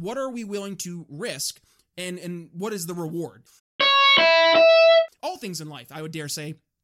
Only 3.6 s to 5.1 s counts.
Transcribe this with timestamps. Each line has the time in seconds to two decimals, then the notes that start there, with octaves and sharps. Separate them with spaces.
3.81 C#5
4.18 E4
4.55 E5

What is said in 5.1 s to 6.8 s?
All things in life, I would dare say,